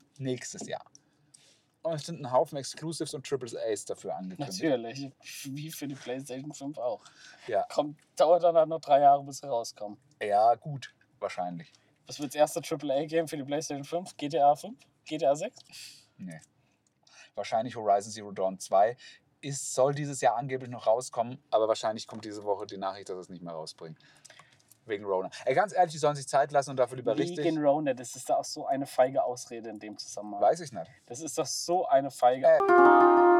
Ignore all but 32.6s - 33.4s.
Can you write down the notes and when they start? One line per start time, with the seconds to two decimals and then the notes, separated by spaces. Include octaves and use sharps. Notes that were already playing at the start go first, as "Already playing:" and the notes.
Already playing: G4
32.68 F4
32.78 C#4
32.85 D#4
33.00 F4
33.17 F4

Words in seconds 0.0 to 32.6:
nächstes Jahr. Und es sind ein Haufen Exclusives und Triple A's dafür angekündigt. Natürlich, wie für die PlayStation 5 auch. Ja. Kommt, dauert dann halt noch drei Jahre, bis sie rauskommen. ja, gut, wahrscheinlich. Was wird das erste AAA-Game für die PlayStation 5? GTA 5? GTA 6? Nee. Wahrscheinlich Horizon Zero Dawn 2 ist, soll dieses Jahr angeblich noch rauskommen, aber wahrscheinlich kommt diese Woche die Nachricht, dass es nicht mehr rausbringen. Wegen Rona. Ey, ganz ehrlich, die sollen sich Zeit lassen und dafür lieber richtig. Wegen Rona, das ist da auch so eine feige Ausrede in dem Zusammenhang. Weiß ich nicht. Das ist doch so eine feige Äh.